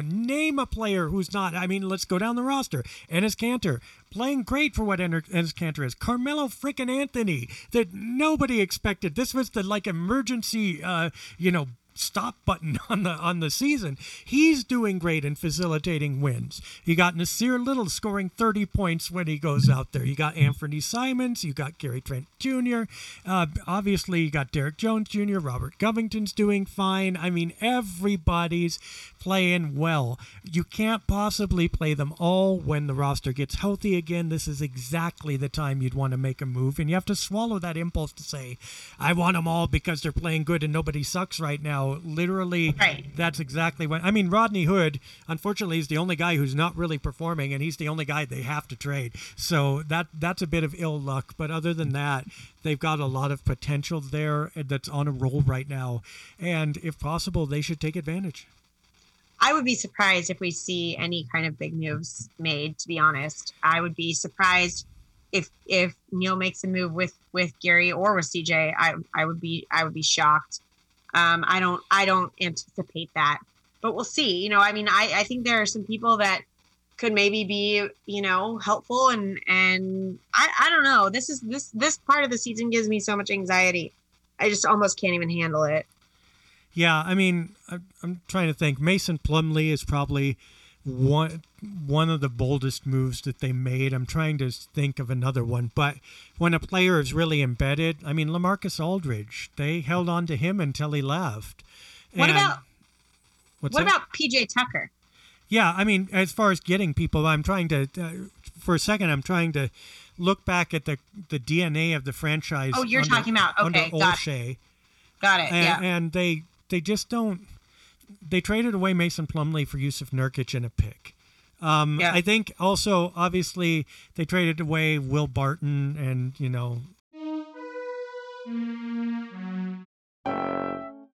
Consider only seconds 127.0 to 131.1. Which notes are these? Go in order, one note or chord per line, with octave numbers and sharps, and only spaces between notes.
D#4
B4
A#3
F#3
F#1 A3 C#4 E5 G5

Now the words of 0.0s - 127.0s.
Name a player who's not. I mean, let's go down the roster. Enes Kanter playing great for what Enes Kanter is. Carmelo freaking Anthony that nobody expected. This was the like emergency, uh, you know, stop button on the on the season. He's doing great in facilitating wins. You got Nassir Little scoring 30 points when he goes out there. You got Anfernee Simons. You got Gary Trent Jr. Uh, obviously, you got Derrick Jones Jr. Robert Covington's doing fine. I mean, everybody's playing well. You can't possibly play them all when the roster gets healthy again. This is exactly the time you'd want to make a move, and you have to swallow that impulse to say, "I want them all because they're playing good and nobody sucks right now." Literally, Right. that's exactly what I mean. Rodney Hood, unfortunately, is the only guy who's not really performing, and he's the only guy they have to trade. So that that's a bit of ill luck. But other than that, they've got a lot of potential there uh, that's on a roll right now, and if possible, they should take advantage. I would be surprised if we see any kind of big moves made. To be honest, I would be surprised if if Neil makes a move with with Gary or with CJ. I I would be I would be shocked. Um, I don't I don't anticipate that, but we'll see. You know, I mean, I I think there are some people that could maybe be you know helpful and and I I don't know. This is this this part of the season gives me so much anxiety. I just almost can't even handle it. Yeah, I mean, I, I'm trying to think. Mason Plumlee is probably one one of the boldest moves that they made. I'm trying to think of another one, but when a player is really embedded, I mean, LaMarcus Aldridge, they held on to him until he left. What And- about what that? about PJ Tucker? Yeah, I mean, as far as getting people, I'm trying to. Uh, for a second, I'm trying to look back at the the DNA of the franchise. Oh, you're under- talking about- okay, under got- Olshey. Got it. and, yeah. and they they just don't. They traded away Mason Plumlee for Jusuf Nurkic and a pick. Um, Yeah. I think also obviously they traded away Will Barton and you know